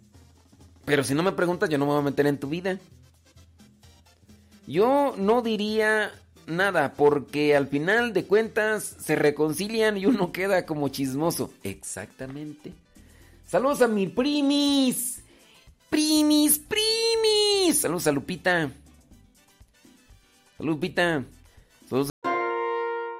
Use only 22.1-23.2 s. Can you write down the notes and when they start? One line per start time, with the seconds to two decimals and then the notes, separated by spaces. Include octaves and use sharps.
22.24 F4 A#4 C5 F5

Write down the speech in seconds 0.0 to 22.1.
Pero si no me preguntas, yo no me voy a meter en tu vida. Yo no diría nada, porque al final de cuentas se reconcilian y uno queda como chismoso. Exactamente. Saludos a mi primis. Primis, primis. Saludos a Lupita. Saludos, Lupita. Saludos